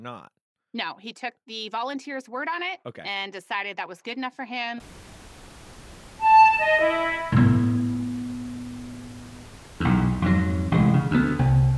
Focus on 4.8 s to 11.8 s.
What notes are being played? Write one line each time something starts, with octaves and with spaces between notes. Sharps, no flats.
A5
D#5
E4
A2 B3
B1 E2
F2 G#2 F#3
A1 C3 D#3 G#3
C#3
D2 B3
C2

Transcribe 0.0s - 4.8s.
not. No, he took the volunteer's word on it okay. and decided that was good enough for him.